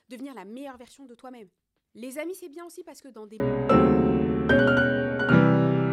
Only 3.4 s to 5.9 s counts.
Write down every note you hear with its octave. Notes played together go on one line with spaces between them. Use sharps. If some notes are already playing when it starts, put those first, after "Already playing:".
Already playing: C2 B2 G#3 C#4
D#2 C#3 F#3 A3 C4 E6
B2 G#3 C#4 G6
F#6
F6
F#6
F#6
C3 E3 G3 F6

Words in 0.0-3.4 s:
devenir la meilleure version de toi-même. Les amis, c'est bien aussi parce que dans des